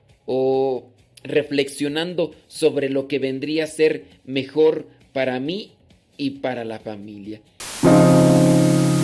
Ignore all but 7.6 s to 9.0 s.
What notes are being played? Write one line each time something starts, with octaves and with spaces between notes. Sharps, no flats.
C#3 F3 C4 D#4